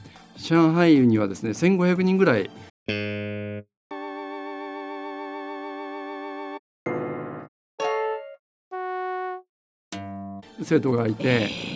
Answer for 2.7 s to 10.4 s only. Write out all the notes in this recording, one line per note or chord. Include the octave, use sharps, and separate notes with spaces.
G#2
D4 G4 A5 C#6
G#1 B2 D3 F4 B4 C7
A4 C#5 D#5 F5
F#4
G2